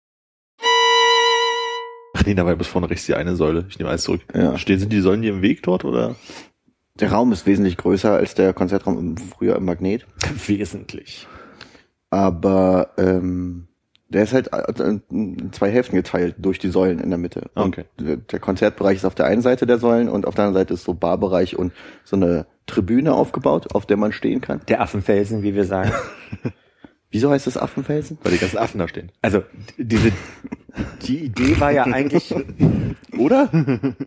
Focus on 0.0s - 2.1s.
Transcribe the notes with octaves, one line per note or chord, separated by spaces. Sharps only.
A#4 B5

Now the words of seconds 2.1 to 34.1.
Ach nee, da war bis vorne rechts die eine Säule. Ich nehme alles zurück. Ja. Stehen, sind die Säulen dir im Weg dort, oder? Der Raum ist wesentlich größer als der Konzertraum im, früher im Magnet. Wesentlich. Aber ähm, der ist halt äh, in zwei Hälften geteilt durch die Säulen in der Mitte. Und Okay. der- Der Konzertbereich ist auf der einen Seite der Säulen und auf der anderen Seite ist so Barbereich und so eine Tribüne aufgebaut, auf der man stehen kann. Der Affenfelsen, wie wir sagen. Wieso heißt das Affenfelsen? Weil die ganzen Affen da stehen. Also diese die Idee war ja eigentlich Oder?